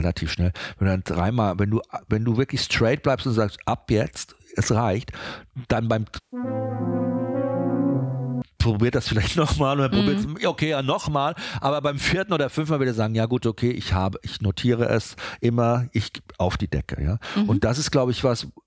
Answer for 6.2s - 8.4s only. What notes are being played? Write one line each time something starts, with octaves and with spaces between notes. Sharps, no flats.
B3
A2 C4
B3
F3
B3
A#2 C4
C#4
C4
F3
B3
C3